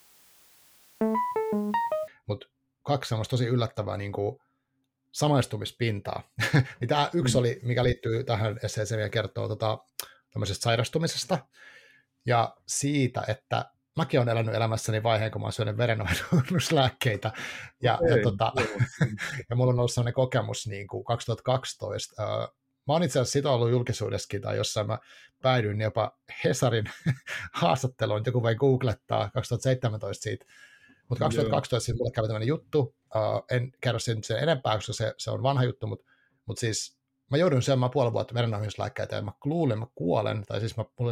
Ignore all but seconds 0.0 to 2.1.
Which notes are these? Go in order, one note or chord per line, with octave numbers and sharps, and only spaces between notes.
A3
B5
A4
G#3
A#5
D#5